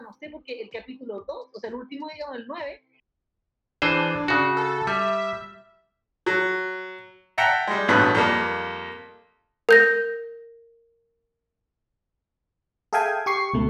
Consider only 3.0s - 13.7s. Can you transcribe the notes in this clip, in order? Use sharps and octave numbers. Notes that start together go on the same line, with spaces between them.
E3 D4 G#4 C5
C#3 F#4
A4
G3 E5
F#3
E5 F#5 G5 A5 A#5
G3 G#3
A1 G2 B2 B4 B5 F#6
F2 G3 A#3
A#4 G6 A#6
G#4 A4 E5 F5 G5 G#5
G4 C#6 C7
C#2 B2 A3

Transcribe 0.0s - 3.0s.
no sé, porque el capítulo 2, o sea, el último, digamos, el 9,